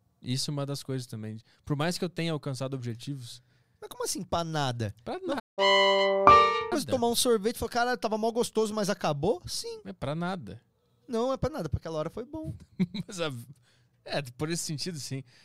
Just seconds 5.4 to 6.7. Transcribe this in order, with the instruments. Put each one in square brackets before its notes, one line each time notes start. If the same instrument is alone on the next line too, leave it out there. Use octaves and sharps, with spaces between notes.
[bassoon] G3 [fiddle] B5 C6
[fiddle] A4 A#4 [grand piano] D6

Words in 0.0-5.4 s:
Isso é uma das coisas também. Por mais que eu tenha alcançado objetivos, Mas como assim, pra nada? pra Uma nada.